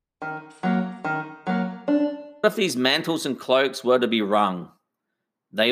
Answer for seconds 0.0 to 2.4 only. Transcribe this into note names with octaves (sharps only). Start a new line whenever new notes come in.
D#3
F#3 A#3
D#3
F#3 A#3
D4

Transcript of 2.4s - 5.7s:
if these mantles and cloaks were to be wrung? They